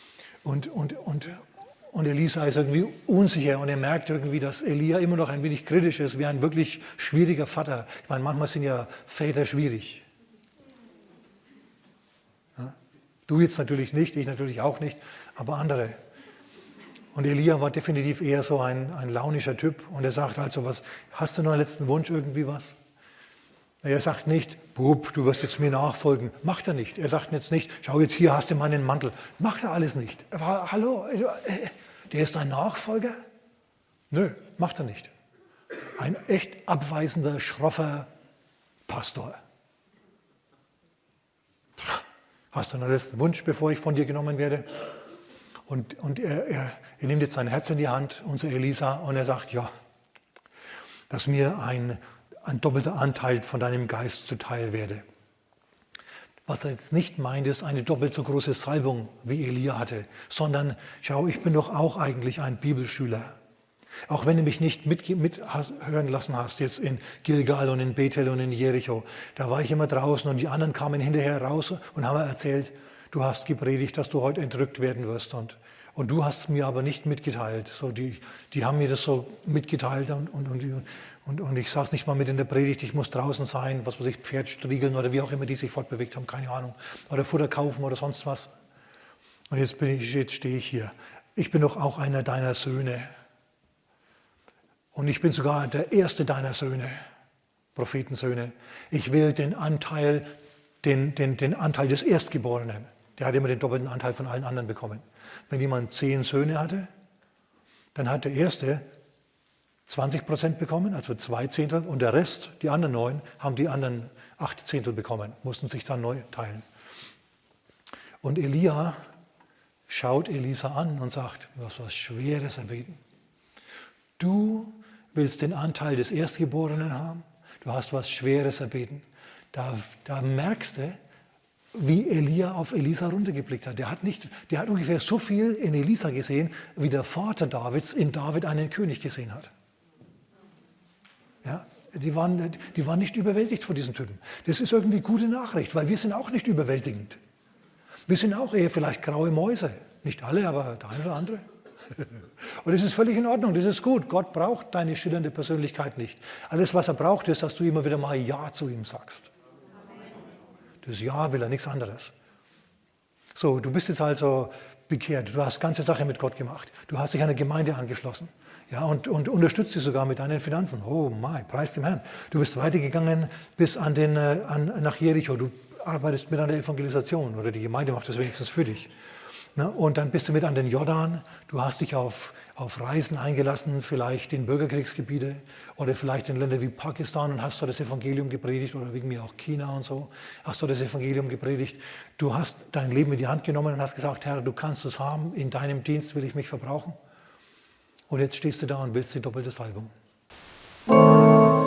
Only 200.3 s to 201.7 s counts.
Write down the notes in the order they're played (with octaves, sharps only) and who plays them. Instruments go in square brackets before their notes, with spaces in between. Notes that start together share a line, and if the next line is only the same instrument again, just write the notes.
[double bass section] D#3 [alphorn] A3 [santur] C4 C#5